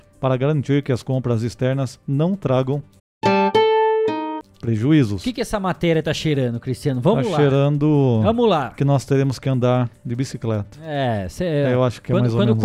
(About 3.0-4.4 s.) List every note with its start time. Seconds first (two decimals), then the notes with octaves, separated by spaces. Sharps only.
3.23 G3 A5
3.55 A4
4.08 D#4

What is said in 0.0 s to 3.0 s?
para garantir que as compras externas não tragam